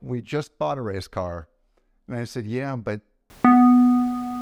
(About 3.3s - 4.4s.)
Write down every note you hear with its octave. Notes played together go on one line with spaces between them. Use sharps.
B3